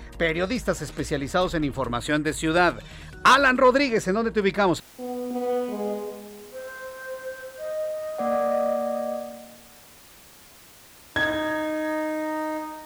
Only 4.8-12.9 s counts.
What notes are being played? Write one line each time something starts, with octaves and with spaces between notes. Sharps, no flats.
B3
B3
G#3
C5
D#5
A#3 D5 F#5
D#4 G#6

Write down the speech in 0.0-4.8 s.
periodistas especializados en información de ciudad. Alan Rodríguez, ¿en dónde te ubicamos?